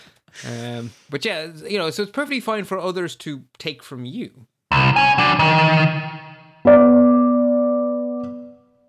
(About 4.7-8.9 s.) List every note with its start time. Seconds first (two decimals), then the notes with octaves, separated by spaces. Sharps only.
4.72 C2
4.96 C#4 G#5
5.18 F#3 D4
5.39 D#3
6.65 B3 D5